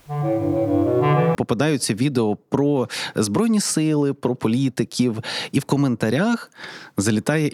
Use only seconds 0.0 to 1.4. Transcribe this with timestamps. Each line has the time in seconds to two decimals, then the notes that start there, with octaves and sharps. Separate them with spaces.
0.09 D3
0.23 A2
0.39 G2
0.52 A2
0.66 G2
0.84 B2
1.01 D3
1.15 E3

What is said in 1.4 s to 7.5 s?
попадаються відео про збройні сили, про політиків, і в коментарях залітає